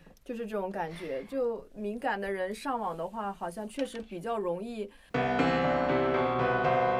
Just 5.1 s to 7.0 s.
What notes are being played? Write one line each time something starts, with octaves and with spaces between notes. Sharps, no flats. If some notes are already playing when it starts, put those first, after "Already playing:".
C2 B3
E3 C4
C2 D4
C3 E4
B2 C5
C2 B4
C2 C5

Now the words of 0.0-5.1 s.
就是这种感觉，就敏感的人上网的话，好像确实比较容易